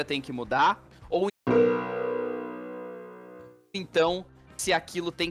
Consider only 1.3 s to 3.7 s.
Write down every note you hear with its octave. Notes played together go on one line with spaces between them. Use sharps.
B1 A#4